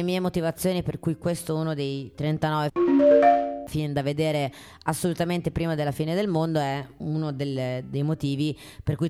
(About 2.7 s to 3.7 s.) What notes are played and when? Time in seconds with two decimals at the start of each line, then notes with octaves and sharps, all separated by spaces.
2.76 F4
2.88 C#4
2.99 D5
3.11 A#4
3.23 F5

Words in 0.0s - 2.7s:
mie motivazioni per cui questo è uno dei 39